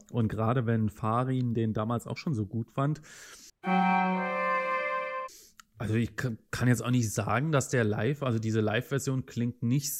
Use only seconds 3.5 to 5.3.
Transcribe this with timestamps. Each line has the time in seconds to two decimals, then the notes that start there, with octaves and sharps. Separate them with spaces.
3.65 F#3 G5
4.13 C5 D5